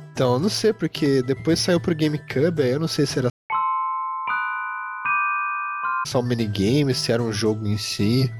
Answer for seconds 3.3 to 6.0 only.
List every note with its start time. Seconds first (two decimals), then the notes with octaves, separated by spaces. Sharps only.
3.50 A5 C6 E6 C#7
4.27 B5 D#6 F#6 D7
5.05 B5 D6 G6 D#7
5.83 C6 F6